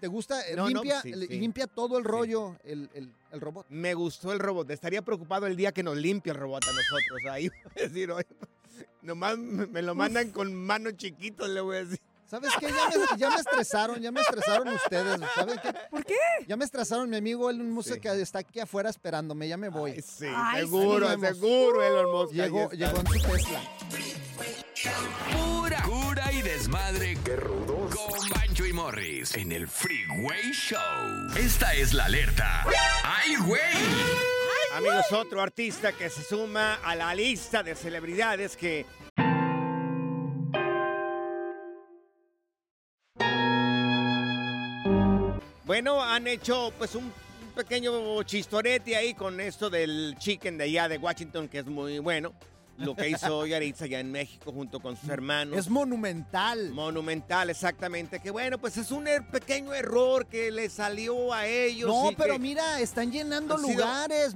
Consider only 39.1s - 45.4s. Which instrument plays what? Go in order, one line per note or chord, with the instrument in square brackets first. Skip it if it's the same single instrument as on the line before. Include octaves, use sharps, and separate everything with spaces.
[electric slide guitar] C#3 E3 C4 A#4 B4 A5
F4 G4 D#5
[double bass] B2 [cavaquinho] A#4 A#5 [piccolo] G#5
[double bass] G1 D#4 [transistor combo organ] G3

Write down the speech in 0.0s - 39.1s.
¿Te gusta? No, no, limpia, sí, li- sí. limpia todo el Sí. rollo, el, el- el robot. Me gustó el robot. Estaría preocupado el día que nos limpie el robot a nosotros. Ahí voy a decir, oye, nomás me me lo mandan con manos chiquitos, le voy a decir. ¿Sabes qué? Ya me, ya me estresaron, ya me estresaron ustedes. ¿Saben qué? ¿Por qué? Ya me estresaron mi amigo Elon Musk Sí. que está aquí afuera esperándome, ya me voy. Ay, sí, Ay, seguro, sí, seguro, Elon Musk. llegó, llegó en su Tesla. Pura cura y desmadre. ¡Qué rudos! Morris en el Freeway Show. Esta es la alerta. ¡Ay, güey! Amigos, otro artista que se suma a la lista de celebridades que,